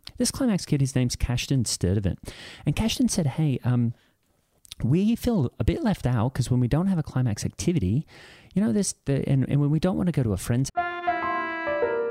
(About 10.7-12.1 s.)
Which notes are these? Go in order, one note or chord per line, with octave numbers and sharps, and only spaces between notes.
F4 F5
F4
E4 F5
C6
D5
A#4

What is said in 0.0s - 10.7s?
this climax kid, his name's Cashton Sturdivant, and Cashton said, hey. Um, we feel a bit left out because when we don't have a climax activity, you know, this, the, and, and when we don't want to go to a friend's